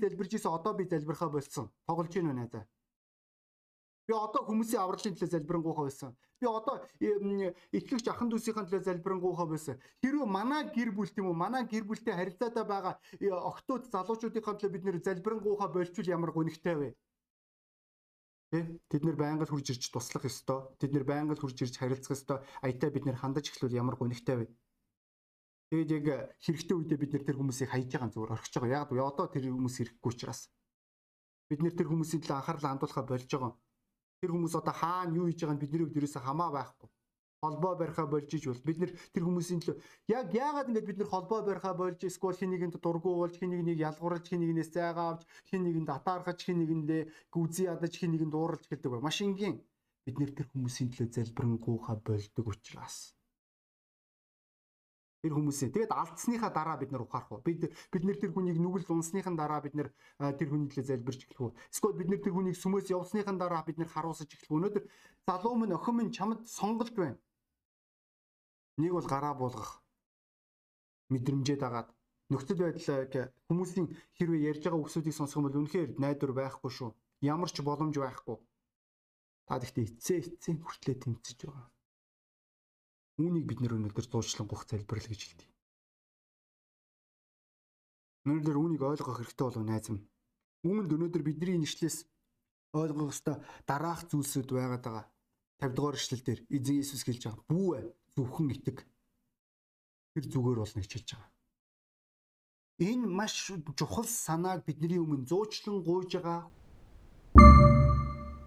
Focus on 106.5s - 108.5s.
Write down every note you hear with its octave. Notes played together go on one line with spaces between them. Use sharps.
C#2 A#2 D5 C7